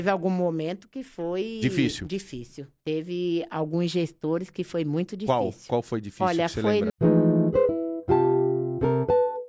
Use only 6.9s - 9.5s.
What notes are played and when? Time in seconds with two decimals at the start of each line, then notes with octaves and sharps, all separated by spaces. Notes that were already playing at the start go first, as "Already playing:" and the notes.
7.01 E3 F3 G#3 A3 D#4
7.53 G#4 B4 C5
7.69 E4
8.08 C3 F4 G4 A5
8.81 C3 A4 A#4
9.09 B4 A5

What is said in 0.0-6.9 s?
Teve algum momento que foi... Difícil? Difícil. Teve alguns gestores que foi muito difícil. Qual? Qual foi difícil Olha, foi lembra?